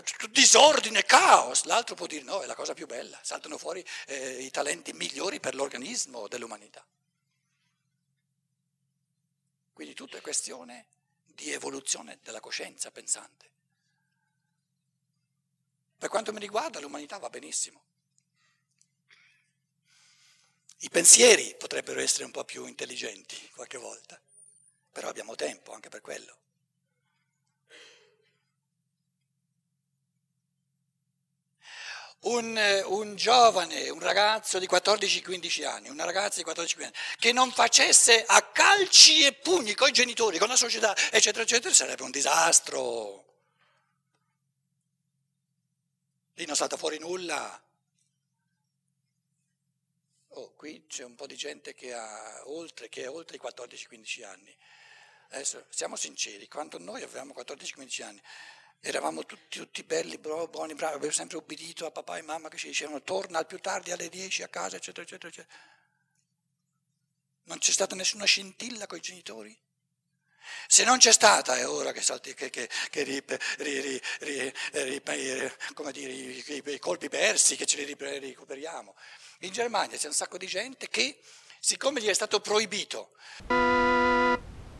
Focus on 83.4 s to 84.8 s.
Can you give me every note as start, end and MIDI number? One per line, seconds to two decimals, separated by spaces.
83.50 84.35 59
83.50 84.35 65
83.50 84.35 71